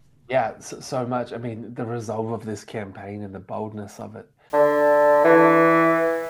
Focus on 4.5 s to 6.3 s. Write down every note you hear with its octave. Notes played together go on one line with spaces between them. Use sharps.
D3
E3